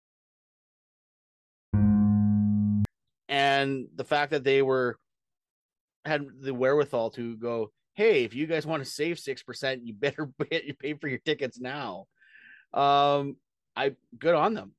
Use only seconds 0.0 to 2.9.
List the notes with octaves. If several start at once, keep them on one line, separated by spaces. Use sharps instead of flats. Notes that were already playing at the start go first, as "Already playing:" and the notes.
G#2